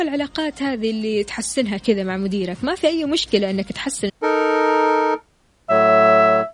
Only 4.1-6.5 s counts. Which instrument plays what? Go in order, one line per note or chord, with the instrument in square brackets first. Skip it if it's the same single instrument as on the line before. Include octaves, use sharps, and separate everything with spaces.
[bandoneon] D#4 A4 A#4
[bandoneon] A2 F#3 [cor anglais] E5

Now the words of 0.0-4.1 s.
العلاقات هذه اللي تحسنها كذا مع مديرك، ما في أي مشكلة أنك تحسن